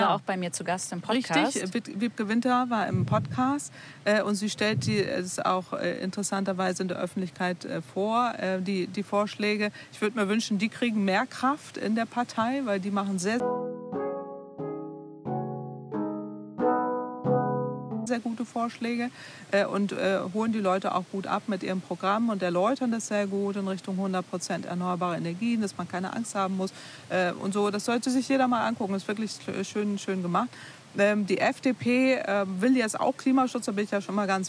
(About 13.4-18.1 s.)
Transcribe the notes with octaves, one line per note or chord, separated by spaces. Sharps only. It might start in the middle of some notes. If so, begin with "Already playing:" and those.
Already playing: E3 G#3 B3 E4 B4
F#3 C#4 G#4 C#5
D#3 F#3 C#4 G#4
C#3 E3 A3 C#4 F#4
G#3 D#4 A4
F#3 B3 D#4 A4
C#3 E3 G#3 B3
A3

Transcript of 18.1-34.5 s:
sehr gute Vorschläge und holen die Leute auch gut ab mit ihrem Programm und erläutern das sehr gut in Richtung 100 Prozent Prozent erneuerbare Energien, dass man keine Angst haben muss äh, und so. Das sollte sich jeder mal angucken. Das ist wirklich schön, schön gemacht. Ähm, die FDP äh, will jetzt auch Klimaschutz, da bin ich ja schon mal ganz